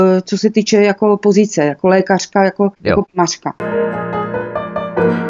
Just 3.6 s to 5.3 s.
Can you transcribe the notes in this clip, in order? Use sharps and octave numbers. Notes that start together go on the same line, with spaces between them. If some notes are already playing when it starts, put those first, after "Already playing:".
Already playing: A#2 F3 G#3
A#4
G#4
G#4
B4
D5
D5
G#2 F3 A#3 B4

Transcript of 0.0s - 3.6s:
co se týče jako pozice, jako lékařka, jako, jako primařka.